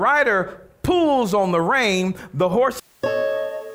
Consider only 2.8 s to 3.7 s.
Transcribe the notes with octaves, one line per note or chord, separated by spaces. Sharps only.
A4 C#5 D#5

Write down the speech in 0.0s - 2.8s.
rider pulls on the rein, the horse